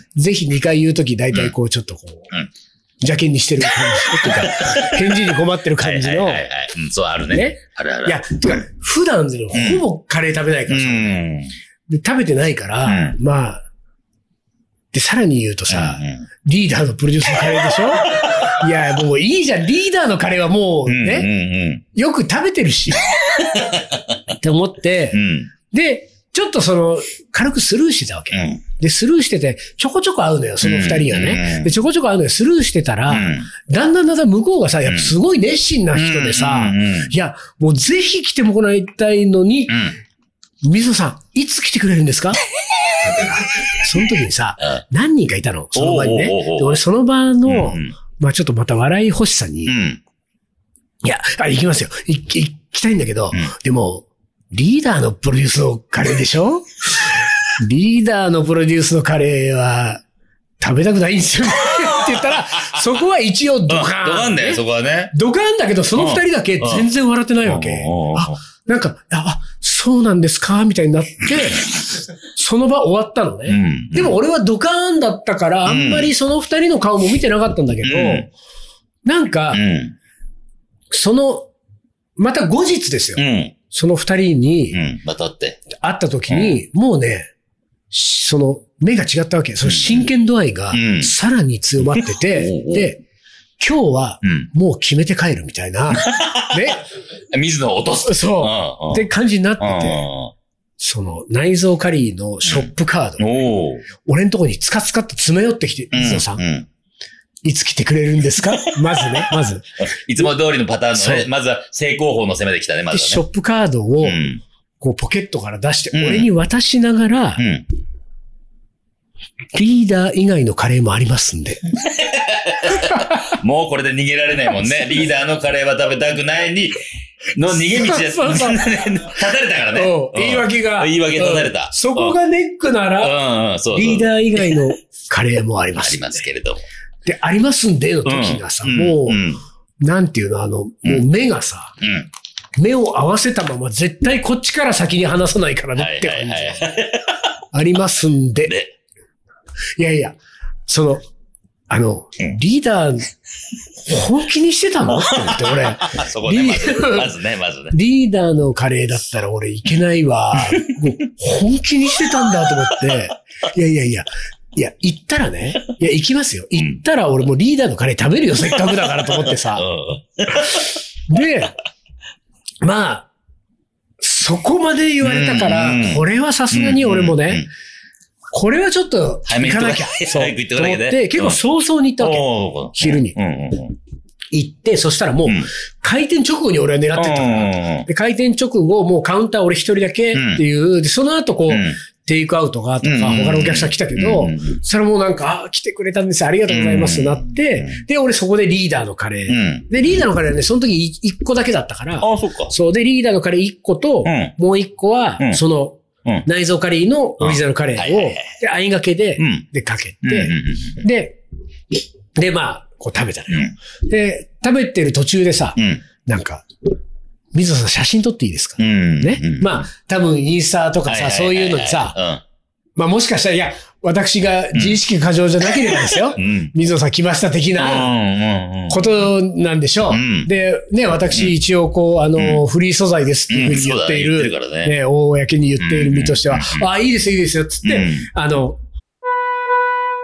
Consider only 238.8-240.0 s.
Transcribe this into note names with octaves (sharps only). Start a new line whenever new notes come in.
B4
B4